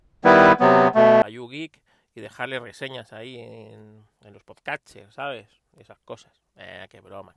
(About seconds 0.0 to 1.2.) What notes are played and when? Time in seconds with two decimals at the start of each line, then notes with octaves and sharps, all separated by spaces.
0.24 D#3 G3 B3 E4 B4
0.60 C3 F#3 B3
0.95 B2 A3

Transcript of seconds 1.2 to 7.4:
a YouGeek y dejarle reseñas ahí en, los podcatchers, ¿sabes? Esas cosas. Eh, qué broma,